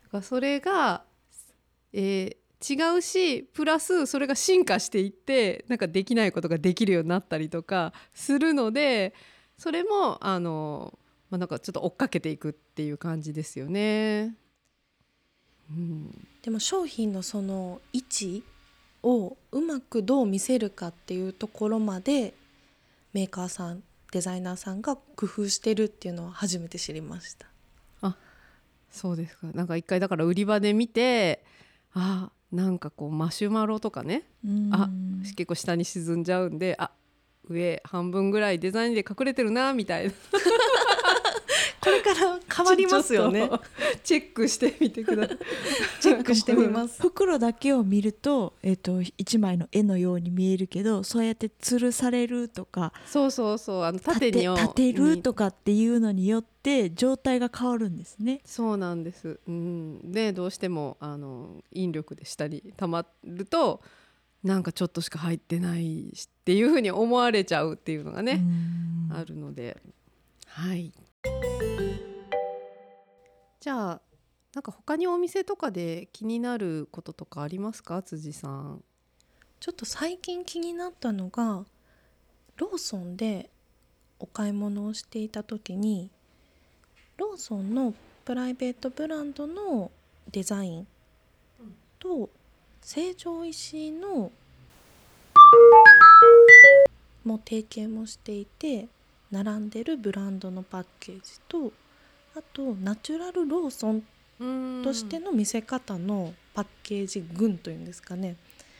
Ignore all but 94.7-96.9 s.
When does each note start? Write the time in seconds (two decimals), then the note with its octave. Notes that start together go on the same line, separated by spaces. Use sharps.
95.36 D6
95.53 A#4
95.72 A5
95.86 G#6
96.01 E6
96.22 A#4
96.48 B6
96.64 C#5